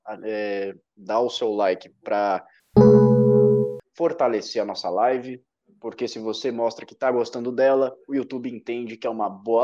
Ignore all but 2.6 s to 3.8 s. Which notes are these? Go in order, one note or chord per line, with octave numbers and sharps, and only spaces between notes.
C3 G#3 A3 G#4 B4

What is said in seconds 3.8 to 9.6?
fortalecer a nossa live, porque se você mostra que está gostando dela, o YouTube entende que é uma boa